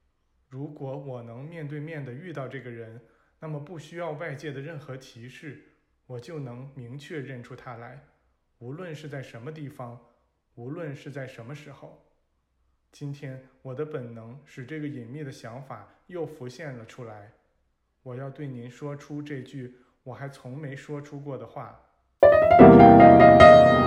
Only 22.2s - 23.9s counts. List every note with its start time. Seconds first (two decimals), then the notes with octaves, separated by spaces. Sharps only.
22.23 D5
22.32 D#5
22.42 E5
22.51 F5
22.59 E2 C3 E3 G3 A#3 E5 F#5
22.79 F5 G5
23.00 D#5 F5
23.20 D#5 F5
23.40 D#5 F5